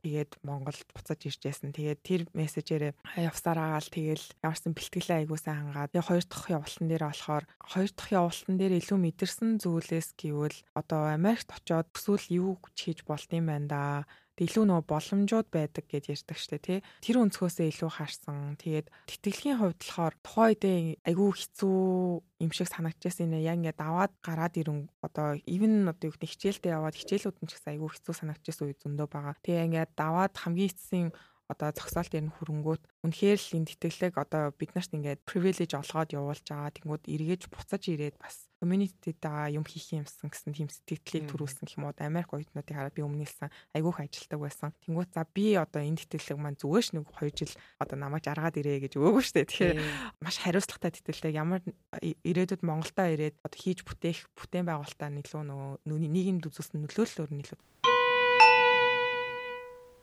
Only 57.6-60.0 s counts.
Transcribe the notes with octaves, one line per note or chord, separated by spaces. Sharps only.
B4 C6
A5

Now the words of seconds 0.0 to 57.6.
тэгээд Монголд буцаж ирж байсан. Тэгээд тэр мессежээр явсараа л тэгээд ямарсан бэлтгэлээ айгүй сайн хангаад тэгээд хоёр дахь явуултан дээр болохоор хоёр дахь явуултан дээр илүү мэдэрсэн зүйлээс гэвэл одоо Америкт очоод төсөөл юу хийж болд юм байна да илүү нөгөө боломжууд байдаг гэж ярьдаг штэ тий. Тэр өнцгөөсөө илүү харсан. Тэгээд тэтгэлгийн хувьд болохоор тухайн үедээ айгүй хэцүү юм шиг санагдчихсан нэ яг ингээд даваад гараад ирэн одоо even одоо юу гэх хичээлдээ яваад хичээлүүд нь ч гэсэн айгүй хэцүү санагдчихсан үе зөндөө байгаа. Тэгээ ингээд даваад хамгийн эцсийн одоо зогсоолт ер нь хөрөнгөт үнэхээр л энэ тэтгэлэг одоо бид нарт ингээд privilege олгоод явуулж байгаа. Тэнгүүд эргэж буцаж ирээд бас community-daa юм хийх юмсан гэсэн тийм сэтгэлдлийг төрүүлсэн гэх юм уу Америк оюутнуудыг хараад би өмнөлсөн айгүйх ажилтдаг байсан. Тэнгүүт за би одоо энэ тэтгэлэг маань зүгээш нэг 2 жил одоо намайг жаргаад ирээ гэж өгөөгүй штэ. Тэгэхээр маш хариуцлагатай тэтгэлэг ямар ирээдүйд Монголдо ирээд одоо хийж бүтээх бүтээн байгуулалтаа илүү нөгөө нийгэмд үзүүлсэн нөлөөллөөр нь илүү